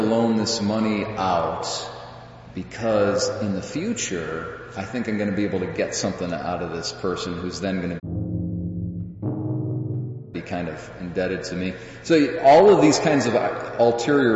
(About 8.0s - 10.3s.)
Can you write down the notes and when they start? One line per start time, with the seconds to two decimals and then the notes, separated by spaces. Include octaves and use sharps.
8.03 A1 F2 G#2 F3
9.23 G#2 B2 D3